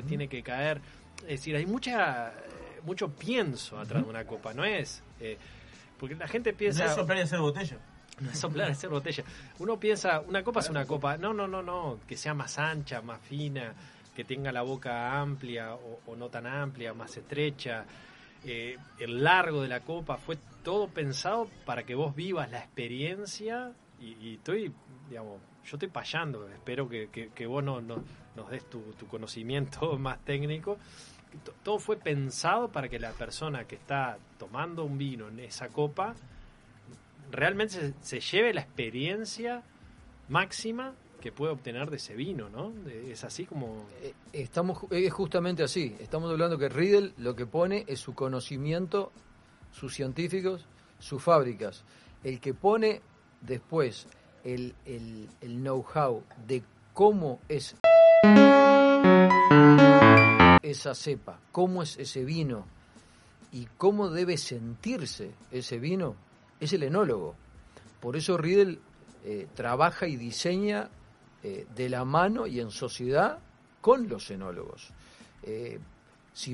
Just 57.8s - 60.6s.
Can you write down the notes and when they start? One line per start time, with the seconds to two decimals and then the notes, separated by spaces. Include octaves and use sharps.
57.84 E5
58.23 G#3
58.36 C#4
59.04 F#3
59.30 B5
59.51 D3
59.78 C#4
60.01 A2
60.17 D7
60.40 F2